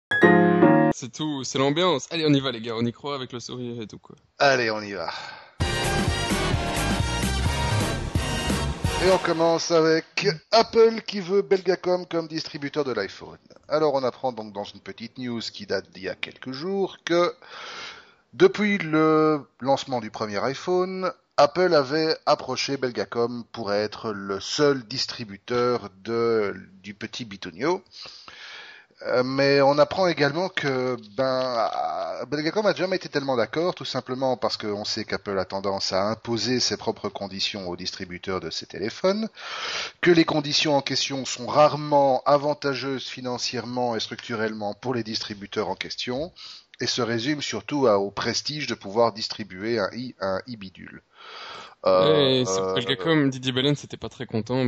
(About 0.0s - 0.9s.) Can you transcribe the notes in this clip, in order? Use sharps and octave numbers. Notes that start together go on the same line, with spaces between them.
G#6
G#2 F3 G#3 F4 A#6
D#3 A#3 C#4 F4